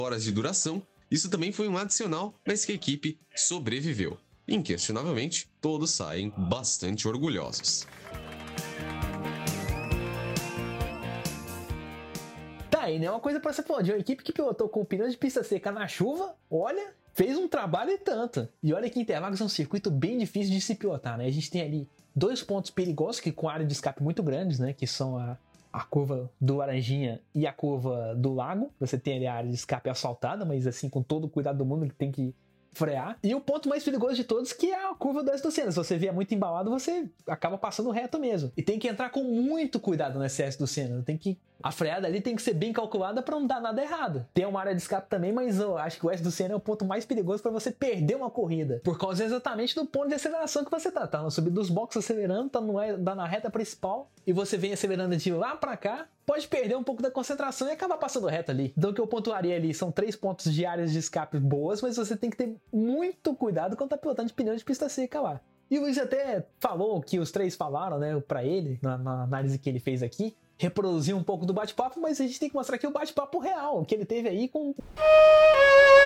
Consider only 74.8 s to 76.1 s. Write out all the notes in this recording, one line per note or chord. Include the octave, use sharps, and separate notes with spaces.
D#5
C#5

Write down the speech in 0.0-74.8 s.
horas de duração. Isso também foi um adicional, mas que a equipe sobreviveu. Inquestionavelmente, todos saem bastante orgulhosos. Tá aí, né? Uma coisa para você falar de uma equipe que pilotou com pneu de pista seca na chuva, olha, fez um trabalho e tanto. E olha que Interlagos é um circuito bem difícil de se pilotar, né? A gente tem ali dois pontos perigosos que com área de escape muito grandes, né? Que são a, a curva do Laranjinha e a curva do Lago. Você tem ali a área de escape asfaltada, mas assim, com todo o cuidado do mundo que tem que frear. E o ponto mais perigoso de todos, que é a curva do S Senna. Se você vier muito embalado, você acaba passando reto mesmo. E tem que entrar com muito cuidado no do Senna. Tem que a freada ali tem que ser bem calculada para não dar nada errado. Tem uma área de escape também, mas eu acho que o S do Senna é o ponto mais perigoso para você perder uma corrida, por causa exatamente do ponto de aceleração que você tá. Tá no subir dos boxes acelerando, tá, no, tá na reta principal e você vem acelerando de lá para cá, pode perder um pouco da concentração e acabar passando reto ali. Então o que eu pontuaria ali são três pontos de áreas de escape boas, mas você tem que ter muito cuidado quando tá pilotando de pneu de pista seca lá. E o Luiz até falou que os três falaram, né, para ele, na, na análise que ele fez aqui, reproduzir um pouco do bate-papo, mas a gente tem que mostrar aqui o bate-papo real que ele teve aí com